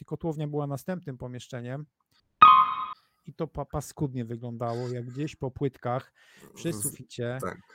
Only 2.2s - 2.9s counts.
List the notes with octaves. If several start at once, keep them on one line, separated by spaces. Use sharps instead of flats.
C6 C#6 D#6